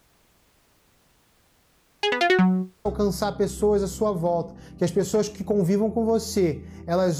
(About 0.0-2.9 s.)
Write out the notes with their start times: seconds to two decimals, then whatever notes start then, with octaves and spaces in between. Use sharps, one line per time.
2.03 G#4
2.12 B3
2.21 F4
2.30 F#4
2.39 F#3